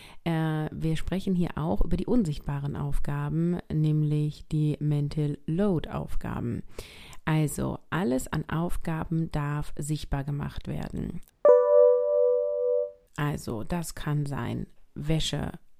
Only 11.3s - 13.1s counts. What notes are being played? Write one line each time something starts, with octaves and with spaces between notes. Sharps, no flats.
B4 D5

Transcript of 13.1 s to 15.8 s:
Also das kann sein Wäsche